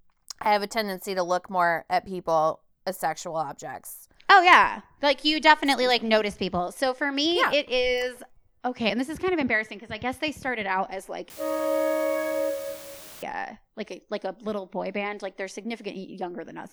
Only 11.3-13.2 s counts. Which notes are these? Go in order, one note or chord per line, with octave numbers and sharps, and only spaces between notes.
D#4 C#5 D#5